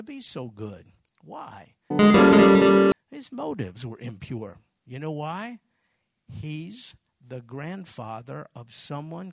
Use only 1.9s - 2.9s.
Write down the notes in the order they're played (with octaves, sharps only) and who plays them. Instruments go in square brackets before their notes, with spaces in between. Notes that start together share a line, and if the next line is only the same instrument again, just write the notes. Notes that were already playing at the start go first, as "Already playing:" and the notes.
Already playing: [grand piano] D3 F#3 B3 A4
[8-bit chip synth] G#3
[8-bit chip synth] G3 [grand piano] A#3 C#4 F4 A4
[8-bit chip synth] G#3
G3
G3